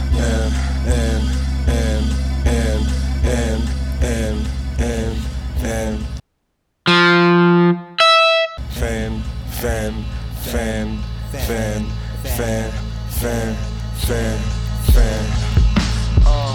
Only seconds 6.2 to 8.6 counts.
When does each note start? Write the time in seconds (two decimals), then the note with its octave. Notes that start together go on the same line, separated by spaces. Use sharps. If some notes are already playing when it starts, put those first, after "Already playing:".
6.87 F3
8.00 E5